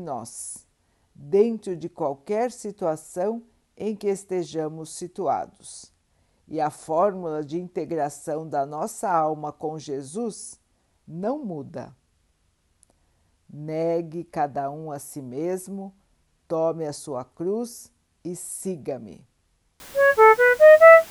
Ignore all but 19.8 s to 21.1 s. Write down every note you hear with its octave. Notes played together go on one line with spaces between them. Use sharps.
C#5
A4
B4
D#5
E5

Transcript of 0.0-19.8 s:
nós, dentro de qualquer situação em que estejamos situados. E a fórmula de integração da nossa alma com Jesus não muda. Negue cada um a si mesmo, tome a sua cruz e siga-me.